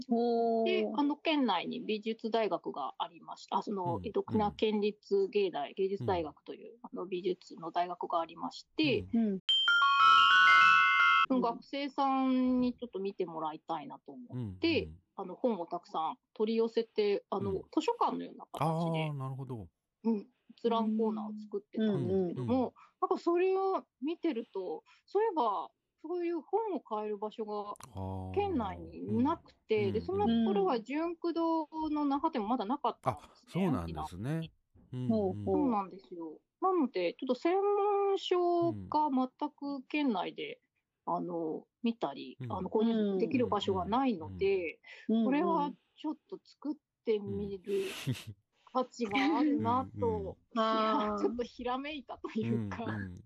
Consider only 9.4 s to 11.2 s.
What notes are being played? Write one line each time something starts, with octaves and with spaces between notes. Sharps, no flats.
G7
F6
C#6
E6
F7
F#6
C7
E7
F6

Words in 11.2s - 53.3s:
その学生さんにちょっと見てもらいたいなと思うんっ、て、うんあの、本をたくさん取り寄せて、あの、うん。図書館のようなあ形であ、なるほど。うん、閲覧コーナーを作ってたんですけども、うんうん。なんかそれを見てると、そういえば、そういう本を買える場所が県内になくて、うん。で、その頃は純駆動の那覇店もまだなかったんあですね。そうなんですね、うんほうほそう。なんですよ。なので、ちょっと専門書が全く県内で、あの、見たり、うん。あの、購入できる場所がないので、うん。これはちょっと作ってみる価値があるなと、ちょっとひらめいたというか、うんうん。